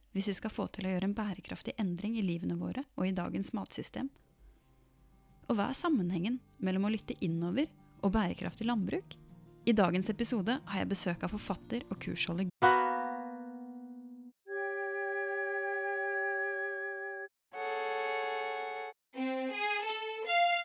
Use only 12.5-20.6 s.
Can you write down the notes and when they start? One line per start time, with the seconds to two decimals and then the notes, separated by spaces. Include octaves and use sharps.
12.62 A#3 B3 F#4 B4
14.48 G4 C#5 G5 G#6
17.55 G#4 A4 C#5 F#5
19.16 C4
19.52 G#4
19.85 A4
20.26 F5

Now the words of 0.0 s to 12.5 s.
hvis vi skal få til å gjøre en bærekraftig endring i livene våre og i dagens matsystem? Og hva er sammenhengen mellom å lytte innover og bærekraftig landbruk? I dagens episode har jeg besøk av forfatter og kursholder